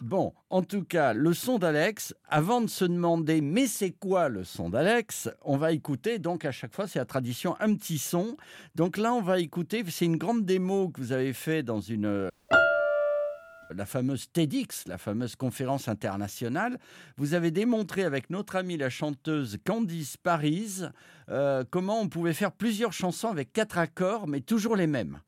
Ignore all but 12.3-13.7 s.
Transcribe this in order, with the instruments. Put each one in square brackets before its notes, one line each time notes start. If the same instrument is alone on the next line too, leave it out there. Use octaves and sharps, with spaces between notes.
[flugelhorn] D5 [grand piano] E5 F6